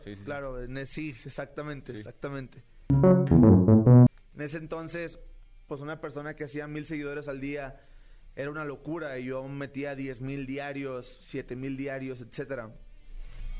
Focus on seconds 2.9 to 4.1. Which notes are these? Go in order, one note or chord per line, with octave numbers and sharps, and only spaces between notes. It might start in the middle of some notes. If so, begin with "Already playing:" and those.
Already playing: C#3
F#3
E2
A2
F#2
A2
B2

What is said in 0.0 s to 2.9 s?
Sí, sí, sí. claro, en e- sí, exactamente, exactamente.